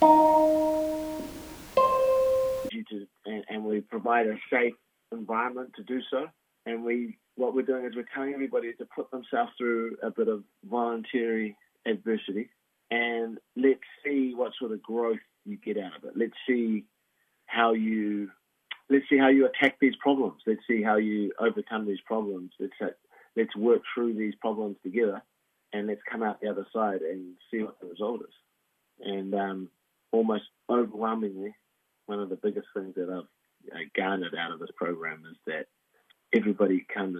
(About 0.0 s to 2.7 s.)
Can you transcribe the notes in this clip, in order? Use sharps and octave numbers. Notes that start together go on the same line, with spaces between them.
D#4
C5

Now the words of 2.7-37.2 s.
you to, and, and we provide a safe environment to do so. And we, what we're doing is we're telling everybody to put themselves through a bit of voluntary adversity, and let's see what sort of growth you get out of it. Let's see how you let's see how you attack these problems. Let's see how you overcome these problems. Let's let's work through these problems together, and let's come out the other side and see what the result is. And um, almost overwhelmingly, one of the biggest things that I've uh, garnered out of this program is that everybody comes